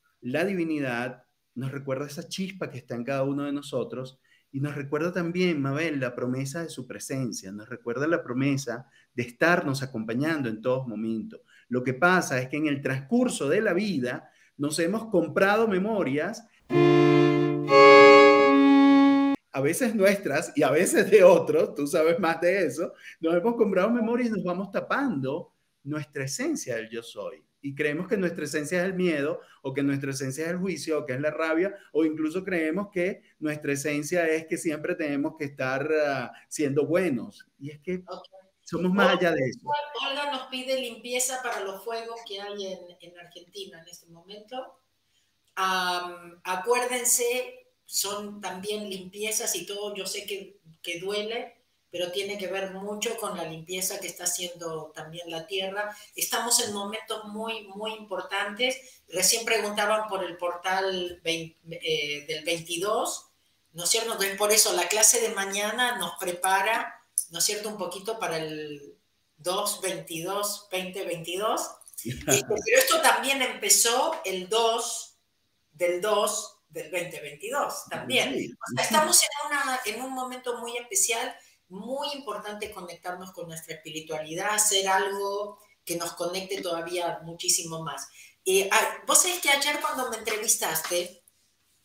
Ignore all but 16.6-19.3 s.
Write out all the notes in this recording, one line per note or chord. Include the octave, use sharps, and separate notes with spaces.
D3 F4
D4 G#4 C#5
C#4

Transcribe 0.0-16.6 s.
la divinidad, nos recuerda esa chispa que está en cada uno de nosotros y nos recuerda también, Mabel, la promesa de su presencia, nos recuerda la promesa de estarnos acompañando en todos momentos. Lo que pasa es que en el transcurso de la vida nos hemos comprado memorias,